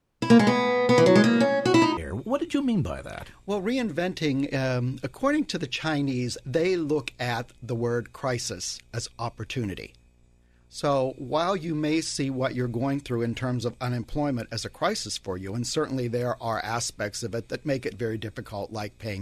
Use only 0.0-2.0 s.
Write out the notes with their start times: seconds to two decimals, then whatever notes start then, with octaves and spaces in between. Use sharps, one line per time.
0.22 E4
0.30 A#3
0.39 G#3
0.47 B3
0.89 B3
0.98 E3
1.06 F#3
1.15 G#3
1.24 A#3
1.40 C#4
1.65 F#4
1.74 E4
1.82 D#4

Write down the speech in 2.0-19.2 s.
air. What did you mean by that? Well, reinventing, um, according to the Chinese, they look at the word crisis as opportunity. So while you may see what you're going through in terms of unemployment as a crisis for you, and certainly there are aspects of it that make it very difficult, like paying